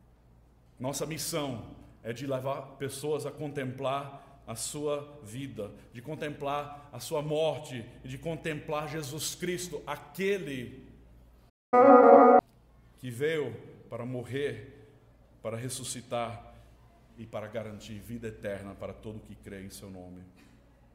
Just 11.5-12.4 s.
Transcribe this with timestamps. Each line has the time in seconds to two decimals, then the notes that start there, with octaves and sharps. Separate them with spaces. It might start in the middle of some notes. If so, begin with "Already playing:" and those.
11.73 B3
11.83 C#4
11.92 B3
12.02 A#3
12.11 C#4
12.16 B3